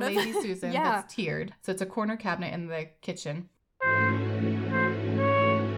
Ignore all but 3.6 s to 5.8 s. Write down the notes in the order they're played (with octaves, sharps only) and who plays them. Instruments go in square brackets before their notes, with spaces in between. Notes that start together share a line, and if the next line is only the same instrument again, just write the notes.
[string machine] G#2 E3 A3 C#4 F#4 [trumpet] C5
[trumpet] C5
C#5